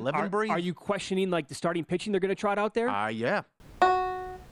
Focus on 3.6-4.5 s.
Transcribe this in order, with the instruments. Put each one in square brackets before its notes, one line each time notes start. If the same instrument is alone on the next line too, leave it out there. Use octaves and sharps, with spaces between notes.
[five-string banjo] F#4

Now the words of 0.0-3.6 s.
I live are, and breathe. Are you questioning like the starting pitching they're going to trot out there? Is Uh, yeah,